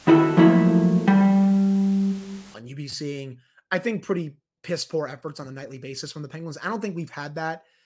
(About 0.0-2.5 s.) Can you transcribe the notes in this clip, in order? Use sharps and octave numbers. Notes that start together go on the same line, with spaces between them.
D#3 E4 F#4 G#4 A4
F3 F#3 A3 A#3 E4
G3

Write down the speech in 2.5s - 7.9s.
And you'd be seeing, I think, pretty piss poor efforts on a nightly basis from the Penguins. I don't think we've had that